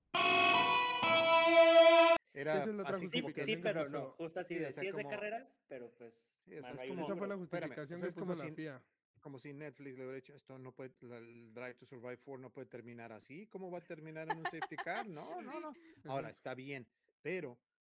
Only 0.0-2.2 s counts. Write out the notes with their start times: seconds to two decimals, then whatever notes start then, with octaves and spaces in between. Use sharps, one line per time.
0.15 F4 F#4
0.54 B4
1.04 E4